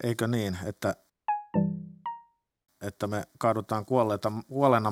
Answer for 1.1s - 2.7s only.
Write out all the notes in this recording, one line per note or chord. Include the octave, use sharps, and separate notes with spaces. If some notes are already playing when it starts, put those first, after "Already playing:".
G#5
G2 E3 G3 A5
A#5